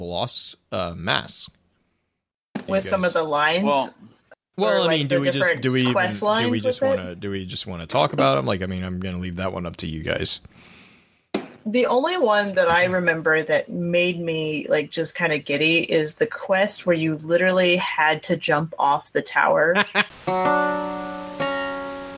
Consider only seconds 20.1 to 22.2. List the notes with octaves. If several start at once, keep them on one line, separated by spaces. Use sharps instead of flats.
F#3
D4
C#4 A#5